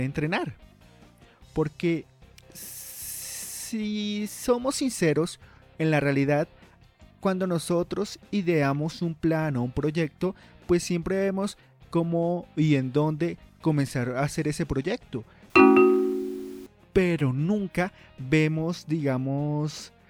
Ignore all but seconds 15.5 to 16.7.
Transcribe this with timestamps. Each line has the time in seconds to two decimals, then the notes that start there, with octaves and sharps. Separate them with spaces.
15.55 A3 C#4 E4 F#4
15.76 F#4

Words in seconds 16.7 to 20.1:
Pero nunca vemos, digamos,